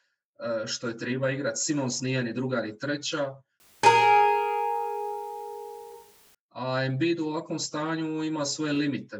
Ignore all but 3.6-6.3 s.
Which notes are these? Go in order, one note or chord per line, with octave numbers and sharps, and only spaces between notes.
G#4 A#4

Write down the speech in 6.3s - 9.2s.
a Embiid u ovakvom stanju ima svoje limite.